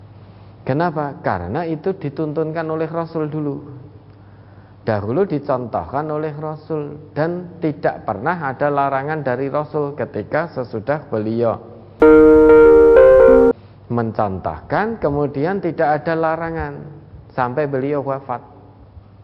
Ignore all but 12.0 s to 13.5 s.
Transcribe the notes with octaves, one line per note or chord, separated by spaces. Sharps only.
D#4 A#4
D#4
A#4
G4
G4 C5
A#4
C4